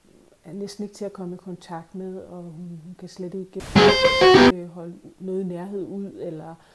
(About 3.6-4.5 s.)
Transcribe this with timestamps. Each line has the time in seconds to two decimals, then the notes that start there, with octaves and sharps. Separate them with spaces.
3.76 F#3 G#4
3.89 C5
4.05 C5
4.21 F#4
4.35 B3 G4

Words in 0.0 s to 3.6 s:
er næsten ikke til at komme i kontakt med, og hun, hun kan slet ikke